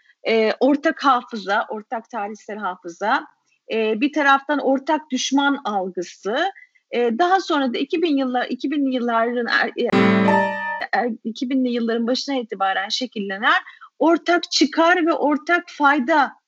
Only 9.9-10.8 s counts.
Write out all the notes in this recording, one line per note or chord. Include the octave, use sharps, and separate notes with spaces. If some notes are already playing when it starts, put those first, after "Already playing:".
A2 C3 G3 C4
D5 D#5 A5 A#5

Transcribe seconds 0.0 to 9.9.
Ee, ortak hafıza, ortak tarihsel hafıza. Ee, bir taraftan ortak düşman algısı. Daha sonra da 2000 yıllar 2000'li yılların